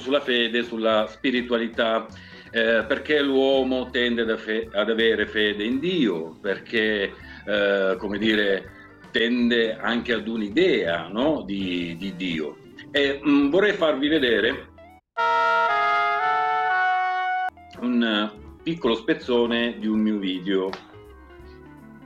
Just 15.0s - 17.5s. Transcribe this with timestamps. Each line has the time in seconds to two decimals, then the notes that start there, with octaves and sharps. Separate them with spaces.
15.18 A#4 E5
15.68 G#4 F5
16.19 A4 F#5
16.70 F#4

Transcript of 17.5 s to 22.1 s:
un piccolo spezzone di un mio video